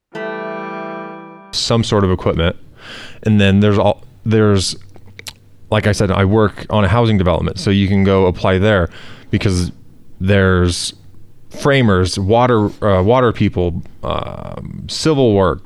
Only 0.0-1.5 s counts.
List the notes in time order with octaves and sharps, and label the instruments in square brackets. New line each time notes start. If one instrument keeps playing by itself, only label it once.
[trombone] E3 [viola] G3 [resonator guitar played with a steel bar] A3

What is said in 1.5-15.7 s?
some sort of equipment. And then there's all there's like I said, I work on a housing development, so you can go apply there because there's framers, water uh, water people, um, civil work.